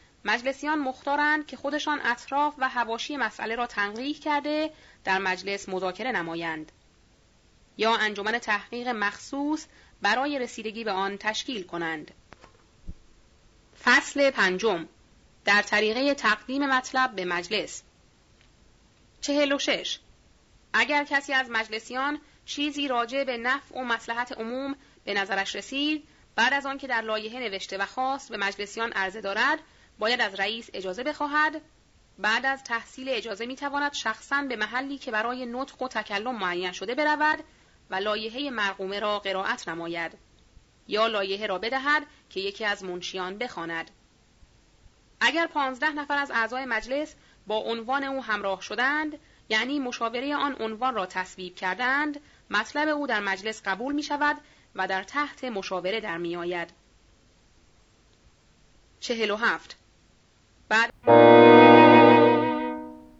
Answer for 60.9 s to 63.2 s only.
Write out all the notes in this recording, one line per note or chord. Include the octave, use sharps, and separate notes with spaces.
A#2 B3 D#4 B4